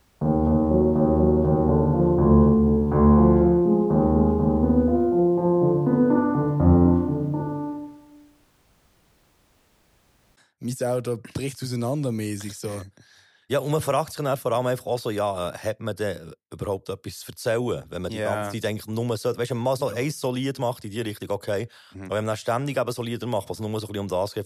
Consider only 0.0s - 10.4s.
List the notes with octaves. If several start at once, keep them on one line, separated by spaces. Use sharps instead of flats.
D#2
D#2
F#3
D#2
F#3
D#2
D3
F3
D2
D2
D3
D2
F3
F3
G#3
D#2
G#3
D#2
B3
F4
F3
F3
D3
B3
D4
D3
F2
D4
D3
D4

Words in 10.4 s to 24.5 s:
Mein Auto bricht auseinandermäßig so. Ja, und man fragt sich dann vor allem einfach auch so, ja, äh, hat man denn überhaupt etwas zu erzählen? Wenn man die Ja. ganze Zeit eigentlich nur so, weißt du, wenn man mal so ein Solid macht in die Richtung, okay. Mhm. Aber wenn man ständig eben Solider macht, was nur so ein bisschen um das geht,